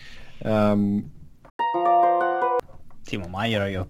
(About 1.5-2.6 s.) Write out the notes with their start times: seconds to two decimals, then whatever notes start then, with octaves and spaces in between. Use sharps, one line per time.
1.59 A#5
1.74 F3
1.85 D5
2.03 C5
2.21 F#5
2.41 B4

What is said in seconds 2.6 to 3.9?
Timo Meyer har gjort...